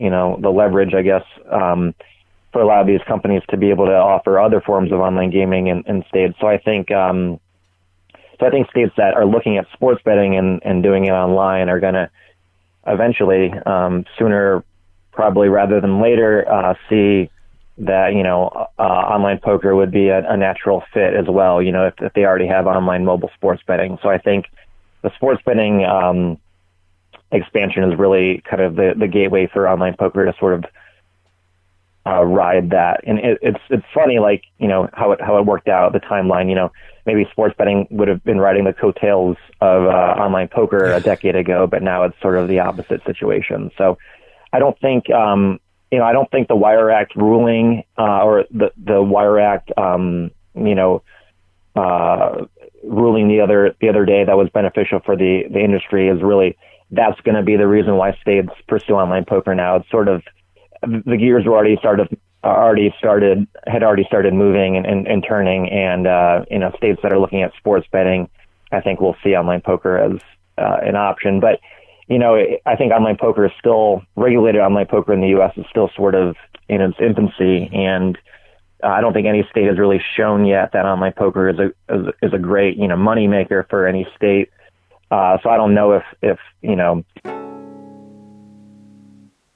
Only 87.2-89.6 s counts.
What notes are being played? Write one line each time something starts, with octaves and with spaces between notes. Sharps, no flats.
G#2 C#3 C#4 F#4 A4